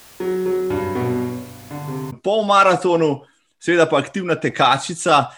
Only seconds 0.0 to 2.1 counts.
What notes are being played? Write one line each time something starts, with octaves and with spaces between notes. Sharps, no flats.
F#3
F#3
G2
B2
D3
C3